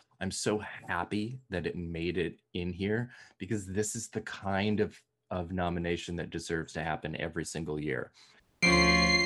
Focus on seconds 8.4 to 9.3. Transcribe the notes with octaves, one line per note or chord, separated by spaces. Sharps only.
D2 F3 C#4 F4 C7 D7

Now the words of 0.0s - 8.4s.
I'm so happy that it made it in here because this is the kind of, of nomination that deserves to happen every single year.